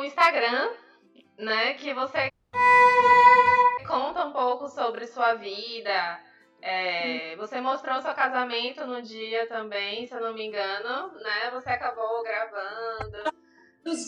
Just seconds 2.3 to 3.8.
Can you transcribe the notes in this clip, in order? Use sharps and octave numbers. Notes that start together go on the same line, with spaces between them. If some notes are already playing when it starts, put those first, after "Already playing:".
B4
B4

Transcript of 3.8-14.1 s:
conta um pouco sobre sua vida. É, você mostrou seu casamento no dia também, se eu não me engano, né? Você acabou gravando. Os